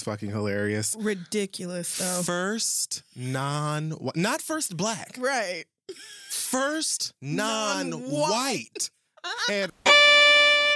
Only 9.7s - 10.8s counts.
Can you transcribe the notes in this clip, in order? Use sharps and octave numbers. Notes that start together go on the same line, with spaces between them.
D5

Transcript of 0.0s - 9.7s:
fucking hilarious. Ridiculous though. First non, not first black, right. first non-white head